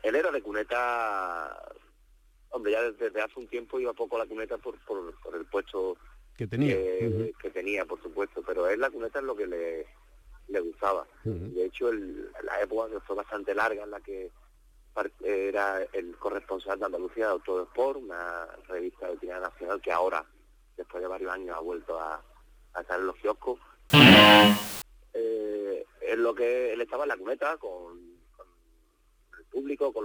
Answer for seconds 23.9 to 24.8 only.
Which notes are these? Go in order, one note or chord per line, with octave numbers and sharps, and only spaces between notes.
D3
B2
F#2
G#2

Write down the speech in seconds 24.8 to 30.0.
eh, es lo que él estaba en la cuneta con, el público, con